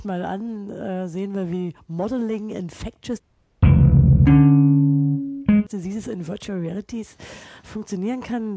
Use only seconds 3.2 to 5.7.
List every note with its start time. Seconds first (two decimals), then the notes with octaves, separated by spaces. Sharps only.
3.62 F1 C#2 E3
4.27 D3 C#4
5.49 G#3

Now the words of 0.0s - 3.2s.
mal ansehen will, wie Modeling Infectious